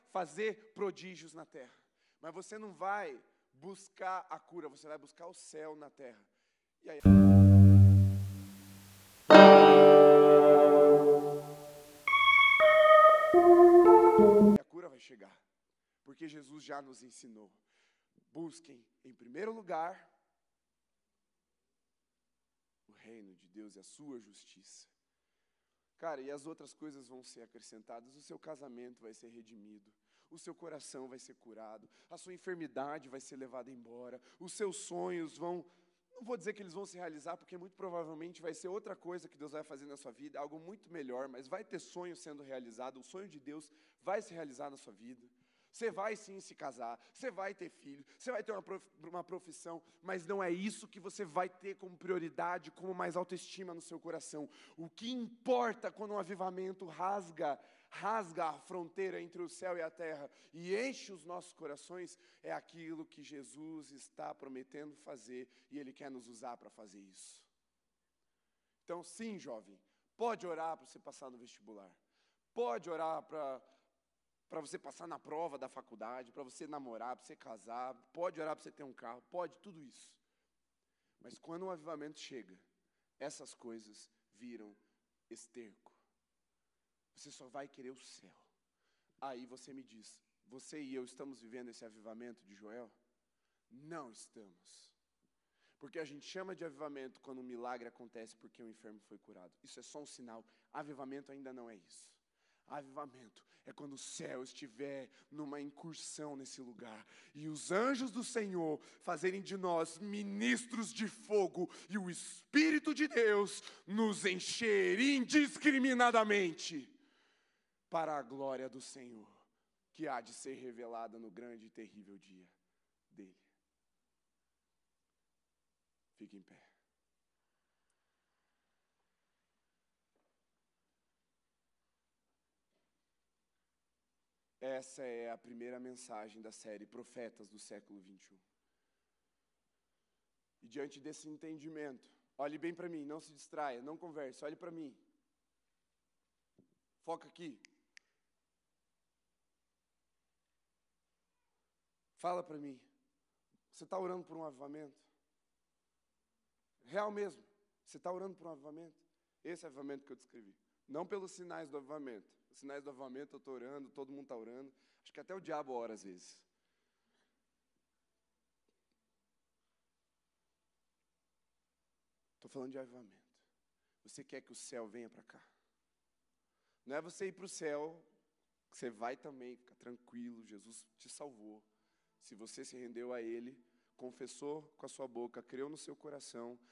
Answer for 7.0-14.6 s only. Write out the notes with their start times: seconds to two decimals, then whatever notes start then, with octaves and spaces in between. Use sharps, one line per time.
7.05 G2
9.30 D3 G3 D#4 D#5
12.07 C#6
12.60 D#5
13.34 F4
13.85 A4
14.18 G#3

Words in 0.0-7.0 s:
fazer prodígios na terra. Mas você não vai buscar a cura, você vai buscar o céu na terra. E aí